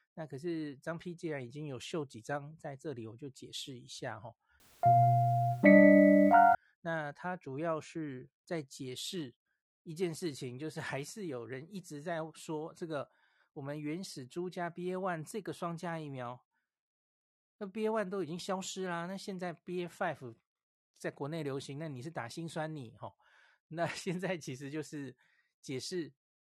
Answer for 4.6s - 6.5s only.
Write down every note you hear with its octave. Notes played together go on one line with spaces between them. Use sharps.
B2 F5
G3 D4 D5 D#5 B6 C#7
F5 F#5 A#5 F6 F#6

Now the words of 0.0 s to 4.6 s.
那可是张批既然已经有秀几张在这里，我就解释一下哦。